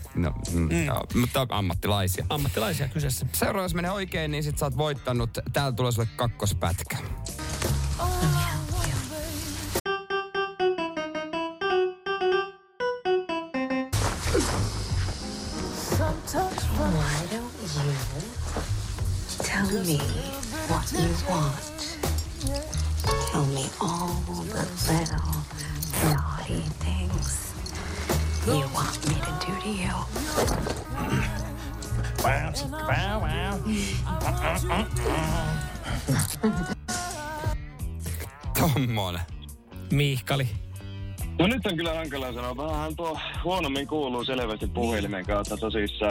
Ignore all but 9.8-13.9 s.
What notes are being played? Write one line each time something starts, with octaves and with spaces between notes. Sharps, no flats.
G4
G4
G4
F#4
E4
D#4
D#4
E4
G4
F#4
G4
F#4
G4
B4
F#4
E4
C4
C4